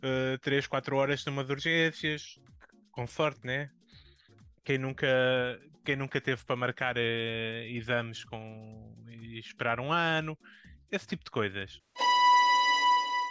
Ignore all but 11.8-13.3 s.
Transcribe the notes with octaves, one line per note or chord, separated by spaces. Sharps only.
B5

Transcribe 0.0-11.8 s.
3, 4 horas de urgências, com sorte, né? Quem nunca, quem nunca teve para marcar eh, exames com, e esperar um ano, esse tipo de coisas.